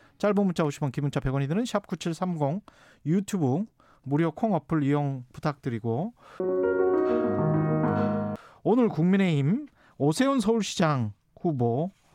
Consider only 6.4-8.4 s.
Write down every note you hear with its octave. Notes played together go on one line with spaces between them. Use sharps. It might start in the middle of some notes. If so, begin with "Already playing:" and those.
Already playing: F#3 F#4
C#4
A#4
F#4
D#4
A#3
G#2
D#3
D#4
A#3
G#2
A#3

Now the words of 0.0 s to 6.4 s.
짧은 문자 50원, 긴 문자 100원이 드는 샵 9730 유튜브 무료 콩 어플 이용 부탁드리고